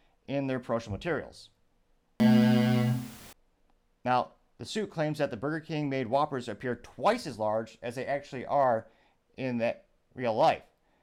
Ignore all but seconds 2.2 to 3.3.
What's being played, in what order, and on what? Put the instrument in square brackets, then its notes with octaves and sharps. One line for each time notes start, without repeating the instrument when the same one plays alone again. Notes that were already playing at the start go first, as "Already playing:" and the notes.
Already playing: [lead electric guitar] B2 [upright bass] A3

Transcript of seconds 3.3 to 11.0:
Now, the suit claims that the Burger King made Whoppers appear twice as large as they actually are in that real life.